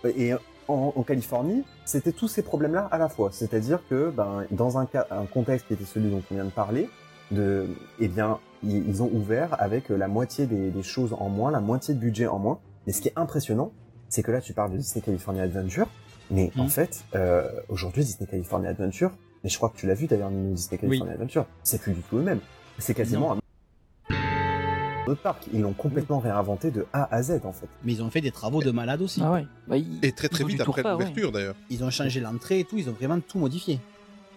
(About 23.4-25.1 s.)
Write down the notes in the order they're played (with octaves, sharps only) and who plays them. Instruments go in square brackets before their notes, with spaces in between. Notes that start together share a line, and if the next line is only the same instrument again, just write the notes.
[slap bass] F#2 C#3 [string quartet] A4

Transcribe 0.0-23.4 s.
et en, en Californie, c'était tous ces problèmes-là à la fois. C'est-à-dire que, ben, dans un, un contexte qui était celui dont on vient de parler, de, eh bien, ils, ont ouvert avec la moitié des, des choses en moins, la moitié de budget en moins. Mais ce qui est impressionnant, c'est que là, tu parles de Disney California Adventure, mais en fait, euh, aujourd'hui, Disney California Adventure, et je crois que tu l'as vu d'ailleurs, Nino, Disney California Adventure, c'est plus du tout le même. C'est quasiment Non.